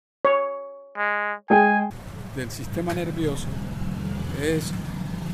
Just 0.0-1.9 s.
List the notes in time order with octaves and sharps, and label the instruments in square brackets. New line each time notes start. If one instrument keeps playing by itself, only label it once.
[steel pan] C#5
[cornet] G#3
[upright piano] G#3 G#4 G5 [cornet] G#5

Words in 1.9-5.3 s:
del sistema nervioso es